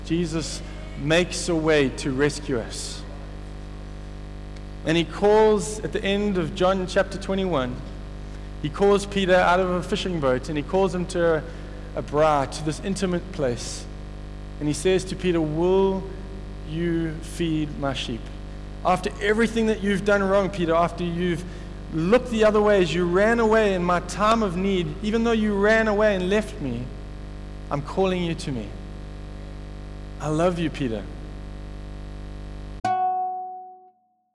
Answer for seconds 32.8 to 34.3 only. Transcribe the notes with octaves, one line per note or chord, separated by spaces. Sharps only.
F#4